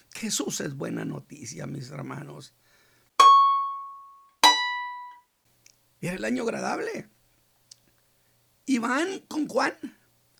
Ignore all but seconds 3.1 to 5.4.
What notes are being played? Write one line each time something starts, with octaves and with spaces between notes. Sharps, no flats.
C#6
B5